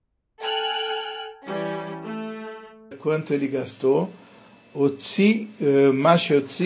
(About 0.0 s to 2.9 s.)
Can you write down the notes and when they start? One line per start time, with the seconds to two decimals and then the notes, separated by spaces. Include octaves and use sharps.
0.41 A4 G5 G#5 F6 F#6
1.47 E3 G3 C#4
2.03 A3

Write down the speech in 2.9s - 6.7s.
quanto ele gastou, Otzi, uh, Mashiotzi